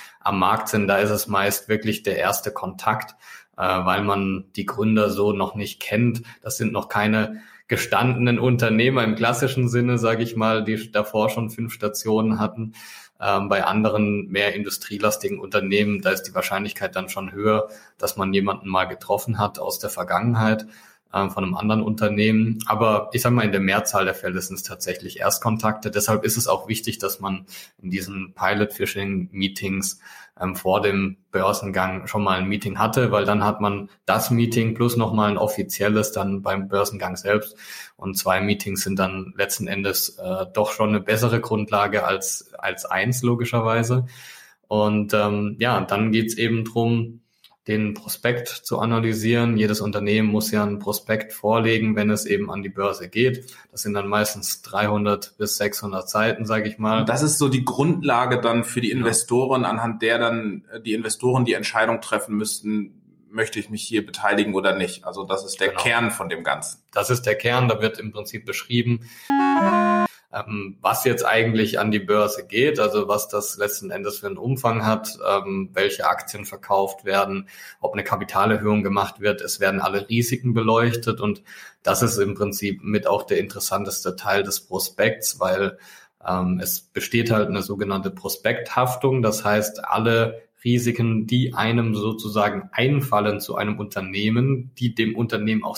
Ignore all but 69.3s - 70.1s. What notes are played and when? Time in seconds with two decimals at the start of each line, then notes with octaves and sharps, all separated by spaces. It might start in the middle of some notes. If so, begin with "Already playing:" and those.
Already playing: C#4
69.39 F#4
69.55 E4
69.60 G3
69.65 F#4
69.70 G#3 F4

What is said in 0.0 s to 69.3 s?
am Markt sind, da ist es meist wirklich der erste Kontakt äh, weil man die Gründer so noch nicht kennt. Das sind noch keine gestandenen Unternehmer im klassischen Sinne, sage ich mal, die davor schon fünf Stationen hatten. Ähm, bei anderen mehr industrielastigen Unternehmen, da ist die Wahrscheinlichkeit dann schon höher, dass man jemanden mal getroffen hat aus der Vergangenheit. Äh, von einem anderen Unternehmen. Aber ich sage mal, in der Mehrzahl der Fälle sind es tatsächlich Erstkontakte. Deshalb ist es auch wichtig, dass man in diesen Pilot-Phishing-Meetings ähm, vor dem Börsengang schon mal ein Meeting hatte, weil dann hat man das Meeting plus nochmal ein offizielles dann beim Börsengang selbst. Und zwei Meetings sind dann letzten Endes äh, doch schon eine bessere Grundlage als, als eins logischerweise. Und ähm, ja, dann geht's eben drum den Prospekt zu analysieren. Jedes Unternehmen muss ja ein Prospekt vorlegen, wenn es eben an die Börse geht. Das sind dann meistens 300 bis 600 Seiten, sage ich mal. Und das ist so die Grundlage dann für die Investoren, anhand der dann äh, die Investoren die Entscheidung treffen müssten, möchte ich mich hier beteiligen oder nicht. Also das ist der genau. Kern von dem Ganzen. Das ist der Kern, da wird im Prinzip beschrieben,